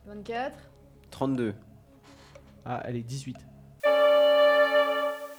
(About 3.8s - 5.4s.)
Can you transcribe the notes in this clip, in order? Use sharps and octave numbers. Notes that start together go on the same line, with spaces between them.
C#4 A4 D5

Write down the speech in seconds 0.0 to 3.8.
24. 32. Ah, elle est 18.